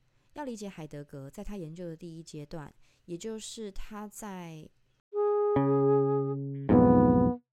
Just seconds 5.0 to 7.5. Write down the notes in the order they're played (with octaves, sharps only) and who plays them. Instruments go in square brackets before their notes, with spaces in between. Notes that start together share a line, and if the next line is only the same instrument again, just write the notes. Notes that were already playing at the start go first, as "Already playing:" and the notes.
[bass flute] G#4
[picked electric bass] C#3
[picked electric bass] B1 F2 G#2 [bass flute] B3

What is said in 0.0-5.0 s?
要理解海德格在他研究的第一阶段，也就是他在